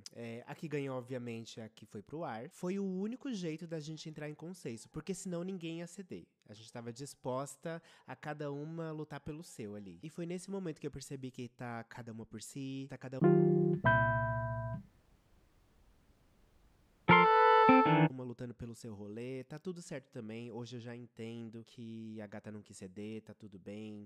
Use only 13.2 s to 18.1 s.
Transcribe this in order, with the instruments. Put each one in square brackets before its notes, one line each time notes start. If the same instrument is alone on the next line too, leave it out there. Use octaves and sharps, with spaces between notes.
[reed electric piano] D#3 F#3 F4 G4
C2 A#2 E5 B5 G6
[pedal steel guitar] F3 A#4 C6 [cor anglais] A4
[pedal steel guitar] B4
C4
D#3 E3 D4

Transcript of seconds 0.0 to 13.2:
É, a que ganhou, obviamente, a que foi pro ar. Foi o único jeito da gente entrar em consenso, porque senão ninguém ia ceder. A gente estava disposta a cada uma lutar pelo seu ali. E foi nesse momento que eu percebi que tá cada uma por si, tá cada